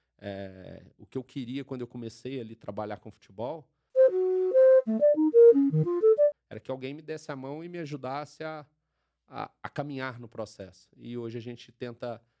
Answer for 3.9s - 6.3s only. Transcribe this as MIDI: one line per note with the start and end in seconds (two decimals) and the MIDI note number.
3.96 4.10 72
4.10 4.51 66
4.53 4.78 72
4.87 4.99 57
5.00 5.15 74
5.15 5.28 63
5.33 5.50 70
5.54 5.71 61
5.71 5.82 51
5.85 5.99 65
6.02 6.12 69
6.17 6.25 74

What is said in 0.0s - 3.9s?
É, o que eu queria quando eu comecei ali trabalhar com futebol